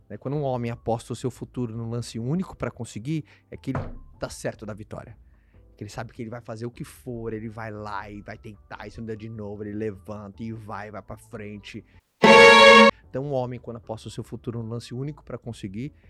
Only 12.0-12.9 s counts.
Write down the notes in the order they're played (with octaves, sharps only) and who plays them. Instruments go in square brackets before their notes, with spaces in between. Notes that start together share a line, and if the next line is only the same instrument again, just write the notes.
[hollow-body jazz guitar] A3 [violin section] A#4 C#5